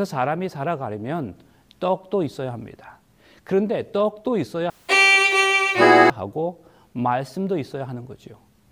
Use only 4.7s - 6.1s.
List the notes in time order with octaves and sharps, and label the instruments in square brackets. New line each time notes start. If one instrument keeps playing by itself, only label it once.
[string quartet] G4
G4
[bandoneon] A#2 G3 B3 E4 G#4 [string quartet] F#4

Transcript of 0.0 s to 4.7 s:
사람이 살아가려면 떡도 있어야 합니다. 그런데 떡도 있어야